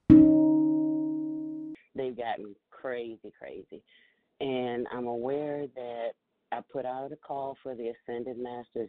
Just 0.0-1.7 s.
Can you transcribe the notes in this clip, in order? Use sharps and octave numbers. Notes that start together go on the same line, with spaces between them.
C#4 D#4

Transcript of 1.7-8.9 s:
They've gotten crazy, crazy, and I'm aware that I put out a call for the ascended masters.